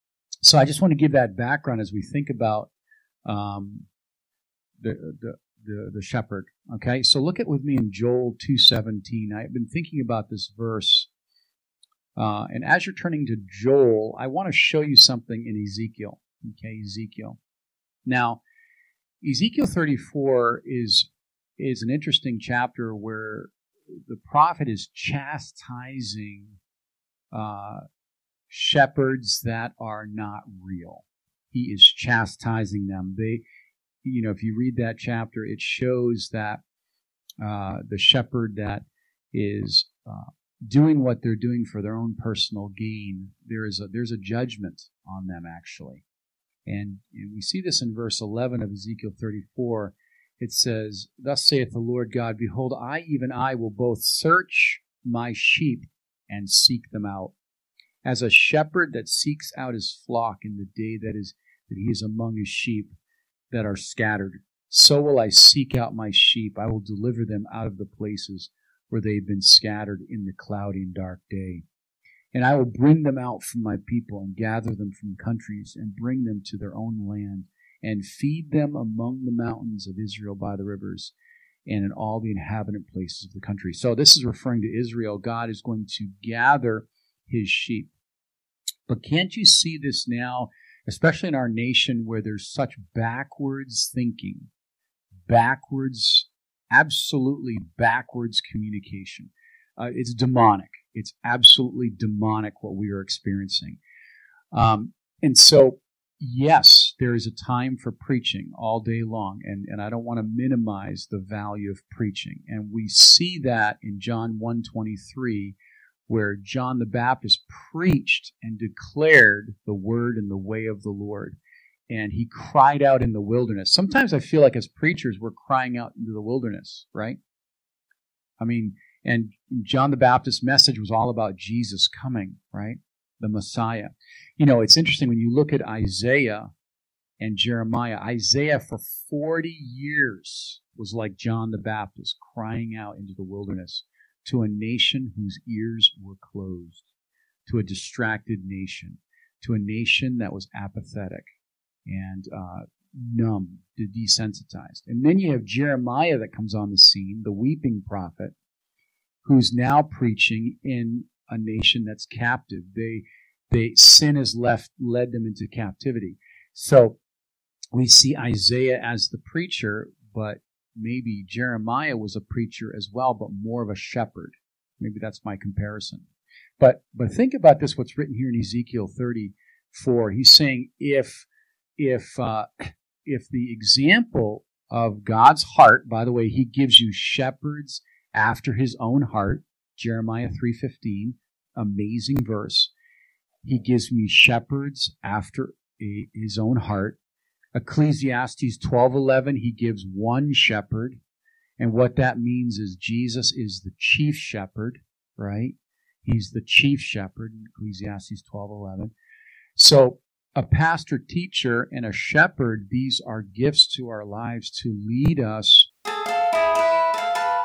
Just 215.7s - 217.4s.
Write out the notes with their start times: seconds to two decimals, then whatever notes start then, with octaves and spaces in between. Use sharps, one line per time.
215.85 G#4 A4
216.06 A4 F5
216.33 E4 G#4
216.55 E4 B4
216.94 A4 F5
217.15 B4 F5 A5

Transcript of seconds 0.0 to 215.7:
So I just want to give that background as we think about um, the, the the the shepherd. Okay. So look at with me in Joel two seventeen. I've been thinking about this verse. Uh, and as you're turning to Joel, I want to show you something in Ezekiel. Okay, Ezekiel. Now, Ezekiel 34 is is an interesting chapter where the prophet is chastising uh, shepherds that are not real. He is chastising them. They, you know, if you read that chapter, it shows that uh, the shepherd that is uh, doing what they're doing for their own personal gain, there is a there's a judgment on them actually. And, and we see this in verse 11 of Ezekiel 34. It says, Thus saith the Lord God, Behold, I, even I, will both search my sheep and seek them out. As a shepherd that seeks out his flock in the day that is that he is among his sheep that are scattered, so will I seek out my sheep. I will deliver them out of the places where they have been scattered in the cloudy and dark day. And I will bring them out from my people and gather them from countries and bring them to their own land and feed them among the mountains of Israel by the rivers and in all the inhabitant places of the country. So this is referring to Israel. God is going to gather his sheep. But can't you see this now, especially in our nation where there's such backwards thinking, backwards, absolutely backwards communication? Uh, it's demonic. It's absolutely demonic what we are experiencing. Um, and so, yes, there is a time for preaching all day long, and, and I don't want to minimize the value of preaching. And we see that in John 123, where John the Baptist preached and declared the word and the way of the Lord. And he cried out in the wilderness. Sometimes I feel like as preachers, we're crying out into the wilderness, right? I mean, and John the Baptist's message was all about Jesus coming, right? The Messiah. You know, it's interesting when you look at Isaiah and Jeremiah. Isaiah for 40 years was like John the Baptist crying out into the wilderness to a nation whose ears were closed, to a distracted nation, to a nation that was apathetic and uh, numb, desensitized. And then you have Jeremiah that comes on the scene, the weeping prophet, who's now preaching in a nation that's captive. They, they, sin has left, led them into captivity. So we see Isaiah as the preacher, but maybe Jeremiah was a preacher as well, but more of a shepherd. Maybe that's my comparison. But, but think about this, what's written here in Ezekiel 34. He's saying if, if, uh, if the example of God's heart, by the way, he gives you shepherds after his own heart, Jeremiah 3:15, amazing verse. He gives me shepherds after a, his own heart. Ecclesiastes 12:11, he gives one shepherd. And what that means is Jesus is the chief shepherd, right? He's the chief shepherd in Ecclesiastes 12:11. So a pastor teacher and a shepherd, these are gifts to our lives to lead us